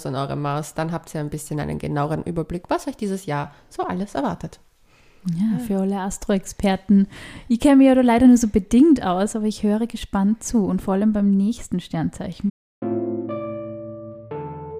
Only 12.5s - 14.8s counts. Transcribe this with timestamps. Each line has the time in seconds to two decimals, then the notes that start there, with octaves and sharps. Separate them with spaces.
12.82 A2 C4 F4
13.28 C2 D5 D6
14.31 E2 D3 A4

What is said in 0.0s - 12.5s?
und eure Mars, dann habt ihr ein bisschen einen genaueren Überblick, was euch dieses Jahr so alles erwartet. Ja, für alle Astro-Experten. Ich kenne mich ja da leider nur so bedingt aus, aber ich höre gespannt zu. Und vor allem beim nächsten Sternzeichen